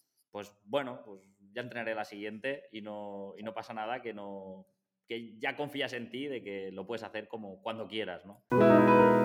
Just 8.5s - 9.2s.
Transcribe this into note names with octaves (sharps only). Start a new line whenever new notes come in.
B2 B4
G#3 E4
D#4
E4
B4
A#4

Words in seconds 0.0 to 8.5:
pues bueno, pues ya entrenaré la siguiente y no, y no pasa nada que no, que ya confías en ti de que lo puedes hacer como cuando quieras, ¿no?